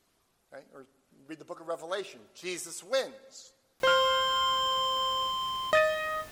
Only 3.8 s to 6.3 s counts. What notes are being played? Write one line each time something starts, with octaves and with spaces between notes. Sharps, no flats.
C5 C6 F6
D#5 A6 D#7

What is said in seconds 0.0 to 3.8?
Right? Or read the book of Revelation. Jesus wins.